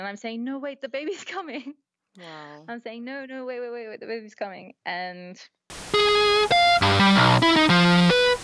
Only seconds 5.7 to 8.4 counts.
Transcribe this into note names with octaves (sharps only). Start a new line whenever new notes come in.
G#4
F5
G2
G3
B1
E4
D#4
F3
B4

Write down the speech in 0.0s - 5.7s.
And I'm saying, no, wait, the baby's coming. Wow. I'm saying, no, no, wait, wait, wait, wait, the baby's coming. And